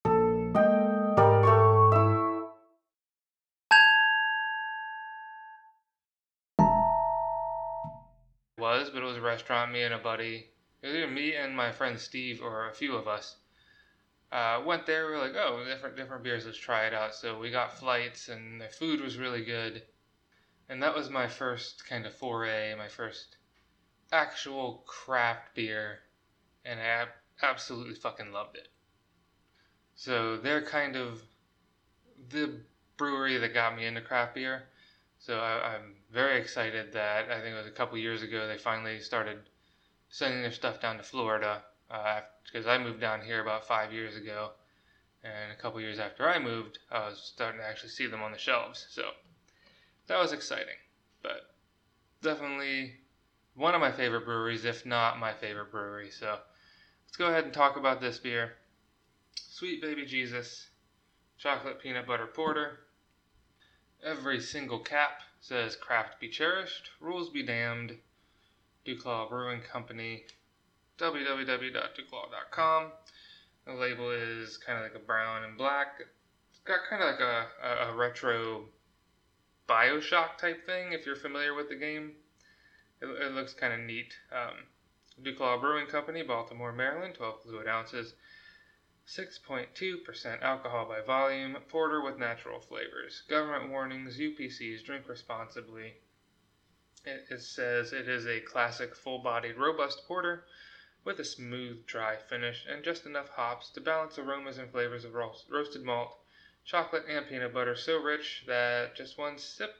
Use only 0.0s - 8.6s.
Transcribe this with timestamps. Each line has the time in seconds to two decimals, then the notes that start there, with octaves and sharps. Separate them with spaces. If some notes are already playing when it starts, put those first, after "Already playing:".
0.05 A#1 A4
0.55 G#3 A#3 D#5 G5
1.17 G#2 G3 A#4 D5
1.43 A3 C#5 C#6
1.92 E4 E5
3.71 A5 G6 G#6 F7
6.59 E1 E5 A5 A#5